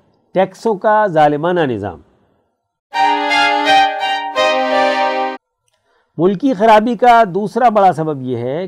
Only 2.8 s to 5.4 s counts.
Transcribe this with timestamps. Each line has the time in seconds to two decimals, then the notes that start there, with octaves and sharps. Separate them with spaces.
2.94 D4 G#4 G5 A#5
3.30 F5 G#5
3.65 D#5 G5
4.00 G5 A#5
4.36 C4 D#4 G4 C5 D#5
4.71 D5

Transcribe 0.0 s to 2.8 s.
ٹیکسوں کا ظالمانہ نظام۔